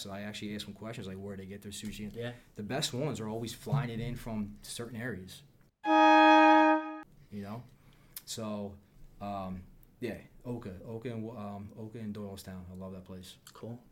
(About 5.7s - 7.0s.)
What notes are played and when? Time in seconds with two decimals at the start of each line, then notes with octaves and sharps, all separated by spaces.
5.89 D#4 G#5